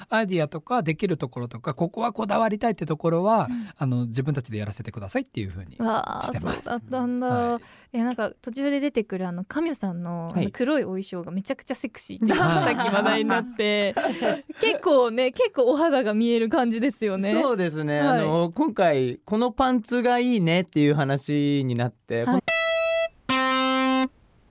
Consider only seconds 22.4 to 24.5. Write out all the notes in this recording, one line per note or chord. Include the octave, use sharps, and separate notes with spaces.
E5
C4